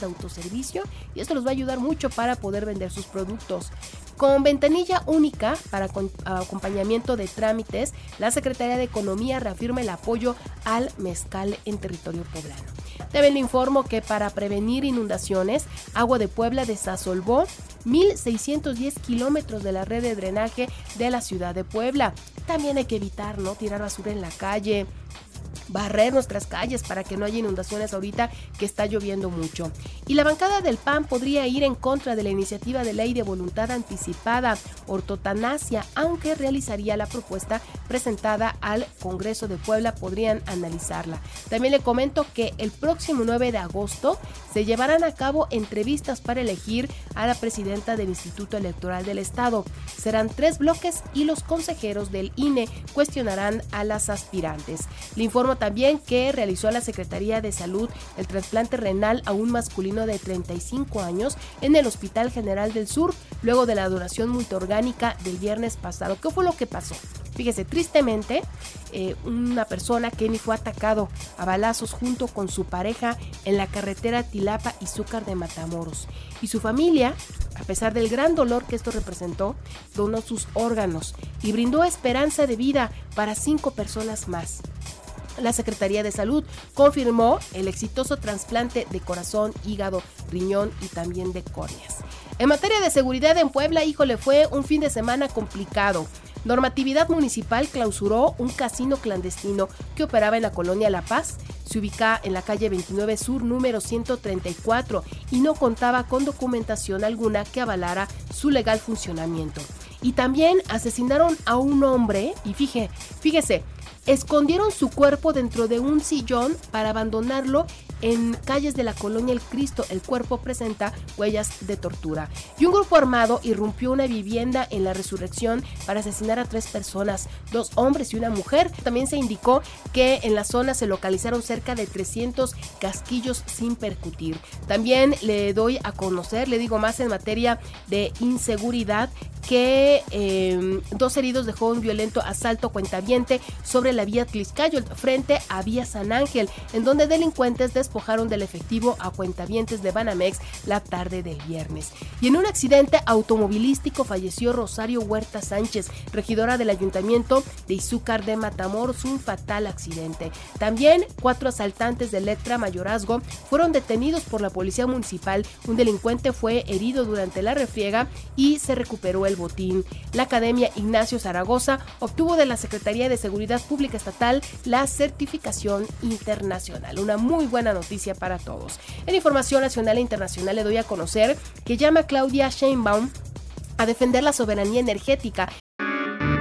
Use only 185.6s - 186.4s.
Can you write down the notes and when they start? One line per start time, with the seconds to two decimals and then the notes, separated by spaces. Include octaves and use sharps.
185.79 G#3 C#4 D4 F#4
186.20 D2 G#2 B2 D3 D4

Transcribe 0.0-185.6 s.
de autoservicio y esto los va a ayudar mucho para poder vender sus productos. Con ventanilla única para acompañamiento de trámites, la Secretaría de Economía reafirma el apoyo al mezcal en territorio poblano. También le informo que para prevenir inundaciones, Agua de Puebla desasolvó 1.610 kilómetros de la red de drenaje de la ciudad de Puebla. También hay que evitar no tirar basura en la calle, barrer nuestras calles para que no haya inundaciones ahorita que está lloviendo mucho. Y la bancada del PAN podría ir en contra de la iniciativa de ley de voluntad anticipada ortotanasia, aunque realizaría la propuesta presentada al Congreso de Puebla, podrían analizarla. También le comento que el próximo 9 de agosto se llevarán a cabo entrevistas para elegir a la presidenta del Instituto Electoral del Estado. Serán tres bloques y los consejeros del INE cuestionarán a las aspirantes. Le informo también que realizó la Secretaría de Salud el trasplante renal a un masculino de 35 años en el Hospital General del Sur luego de la donación multiorgánica del viernes pasado. ¿Qué fue lo que pasó? Fíjese, tristemente, eh, una persona, Kenny, fue atacado a balazos junto con su pareja en la carretera Tilapa y Zúcar de Matamoros. Y su familia, a pesar del gran dolor que esto representó, donó sus órganos y brindó esperanza de vida para cinco personas más la Secretaría de Salud confirmó el exitoso trasplante de corazón, hígado, riñón y también de córneas. En materia de seguridad en Puebla, híjole, fue un fin de semana complicado. Normatividad Municipal clausuró un casino clandestino que operaba en la colonia La Paz. Se ubica en la calle 29 Sur número 134 y no contaba con documentación alguna que avalara su legal funcionamiento. Y también asesinaron a un hombre y fíjese, fíjese, escondieron su cuerpo dentro de un sillón para abandonarlo en calles de la colonia El Cristo. El cuerpo presenta huellas de tortura. Y un grupo armado irrumpió una vivienda en la resurrección para asesinar a tres personas, dos hombres y una mujer. También se indicó que en la zona se localizaron cerca de 300 casquillos sin percutir. También le doy a conocer, le digo más en materia de inseguridad, que em, dos heridos dejó un violento asalto cuentaviente sobre la vía Tliscayo frente a vía San Ángel, en donde delincuentes despojaron del efectivo a cuentavientes de Banamex la tarde del viernes. Y en un accidente automovilístico falleció Rosario Huerta Sánchez, regidora del ayuntamiento de Izúcar de Matamoros, un fatal accidente. También cuatro asaltantes de Letra Mayorazgo fueron detenidos por la policía municipal. Un delincuente fue herido durante la refriega y se recuperó el botín. La Academia Ignacio Zaragoza obtuvo de la Secretaría de Seguridad Pública Estatal la certificación internacional. Una muy buena noticia para todos. En información nacional e internacional le doy a conocer que llama Claudia Sheinbaum a defender la soberanía energética